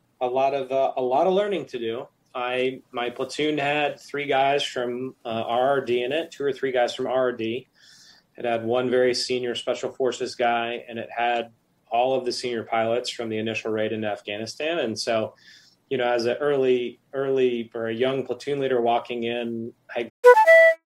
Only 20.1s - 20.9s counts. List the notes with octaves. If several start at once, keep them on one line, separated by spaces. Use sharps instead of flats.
B4
A5
E5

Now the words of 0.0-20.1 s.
a lot of uh, a lot of learning to do. I my platoon had three guys from uh, RRD in it, two or three guys from RRD. It had one very senior special forces guy, and it had all of the senior pilots from the initial raid into Afghanistan. And so, you know, as an early, early or a young platoon leader walking in, I had